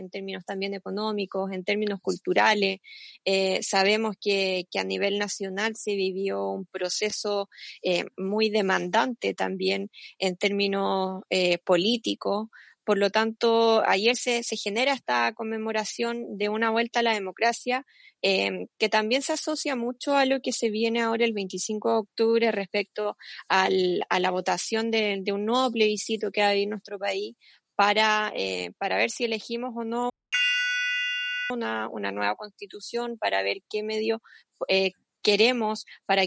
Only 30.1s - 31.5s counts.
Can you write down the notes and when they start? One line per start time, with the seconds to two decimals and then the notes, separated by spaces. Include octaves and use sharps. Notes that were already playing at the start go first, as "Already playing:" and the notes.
30.33 F#6 B6 C#7 D#7 F7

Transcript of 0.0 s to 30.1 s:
en términos también económicos, en términos culturales. Eh, sabemos que, que, a nivel nacional se vivió un proceso eh, muy demandante también en términos eh, políticos. Por lo tanto, ayer se, se, genera esta conmemoración de una vuelta a la democracia eh, que también se asocia mucho a lo que se viene ahora el 25 de octubre respecto al, a la votación de, de, un nuevo plebiscito que va a haber en nuestro país para, eh, para ver si elegimos o no